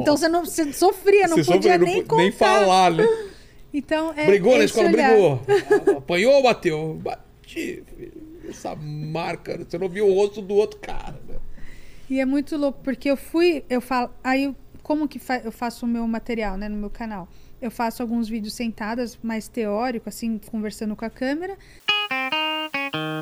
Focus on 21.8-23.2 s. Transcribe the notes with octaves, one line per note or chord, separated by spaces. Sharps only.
G#4
C4
D#4
C#4
D#3